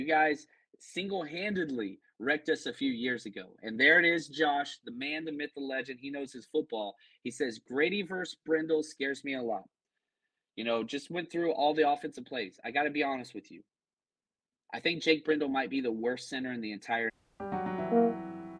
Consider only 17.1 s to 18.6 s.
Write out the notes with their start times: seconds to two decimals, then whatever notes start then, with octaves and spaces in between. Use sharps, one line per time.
17.40 G3 G4
17.52 F#3 F#4
17.66 F#3 F#4
17.78 E3 E4
17.92 A#3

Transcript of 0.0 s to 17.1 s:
guys single handedly wrecked us a few years ago. And there it is, Josh, the man, the myth, the legend. He knows his football. He says, Grady versus Brendel scares me a lot. You know, just went through all the offensive plays. I got to be honest with you. I think Jake Brendel might be the worst center in the entire